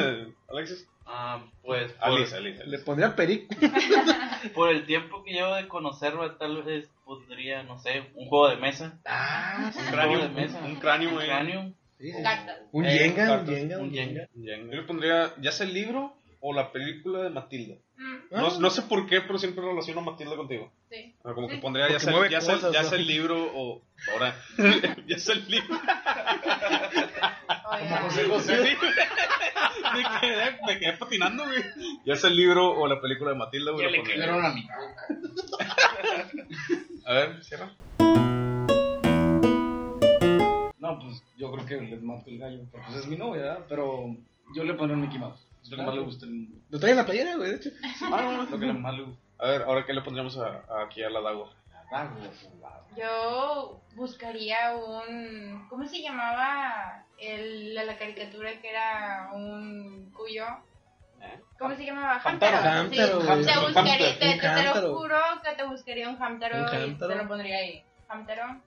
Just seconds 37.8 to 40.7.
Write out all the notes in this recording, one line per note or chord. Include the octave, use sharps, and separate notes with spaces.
E4
B2
C#5
E2
B3
D5
F3
G#4